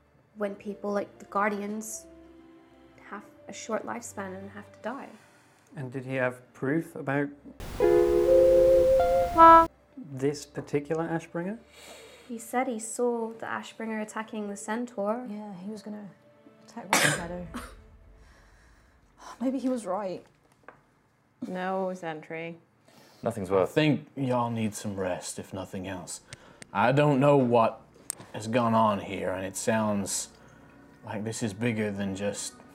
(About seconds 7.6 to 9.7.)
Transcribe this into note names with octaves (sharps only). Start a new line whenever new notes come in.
F4 G#4 B4
C5
F5
E4